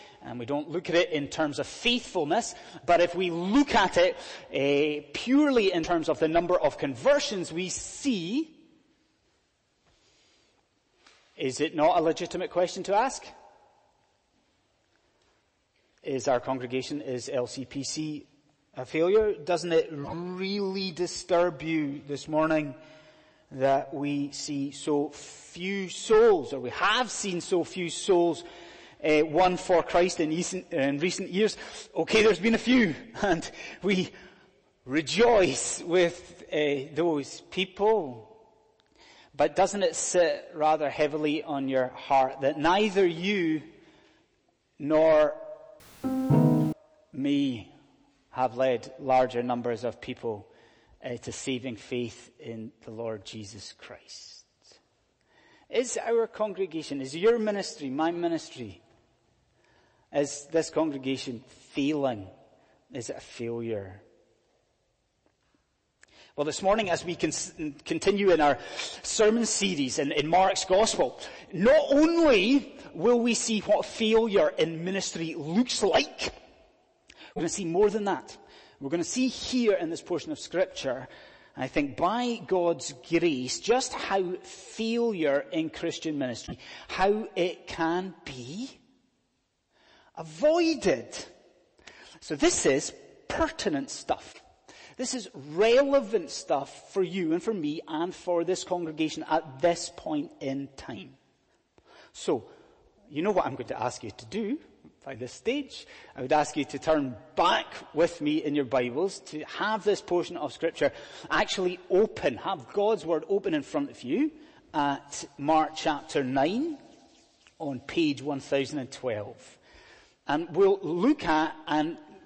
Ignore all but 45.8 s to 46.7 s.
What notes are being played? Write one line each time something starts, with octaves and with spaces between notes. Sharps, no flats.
C4
D#3 A3 B3 D#4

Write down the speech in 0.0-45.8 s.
and we don't look at it in terms of faithfulness, but if we look at it uh, purely in terms of the number of conversions we see, is it not a legitimate question to ask? Is our congregation, is LCPC a failure? Doesn't it really disturb you this morning that we see so few souls, or we have seen so few souls uh, won for Christ in recent, in recent years? Okay, there's been a few, and we rejoice with uh, those people. But doesn't it sit rather heavily on your heart that neither you nor